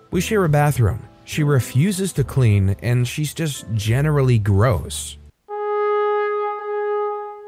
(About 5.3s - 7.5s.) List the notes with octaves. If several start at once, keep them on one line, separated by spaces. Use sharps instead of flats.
G#4
G#4